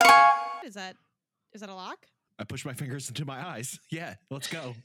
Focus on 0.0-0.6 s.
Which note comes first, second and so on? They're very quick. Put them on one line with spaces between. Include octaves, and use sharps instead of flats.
F5 C#6 G#5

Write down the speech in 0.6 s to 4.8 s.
Is that is that a lock? I push my fingers into my eyes. Yeah, let's go.